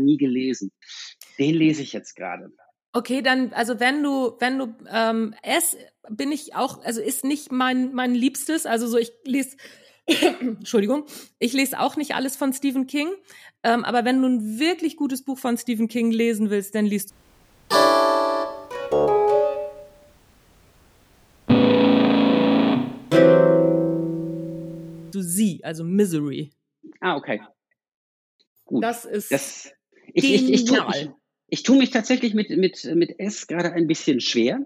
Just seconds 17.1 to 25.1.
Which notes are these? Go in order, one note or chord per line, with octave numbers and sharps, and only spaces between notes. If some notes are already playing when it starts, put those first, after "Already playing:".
C#4 D4 E4 G4 A4
C#4 F#4 B4
D2 C#5
E4 G#4
C#4 D4
A2 C#3 B3
E3 F#3 C4 G4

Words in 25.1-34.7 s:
du sie, also Misery. Ah, okay. Gut. Das ist das, ich, ich, ich, ich, ich, ich tue mich tatsächlich mit, mit, mit S gerade ein bisschen schwer.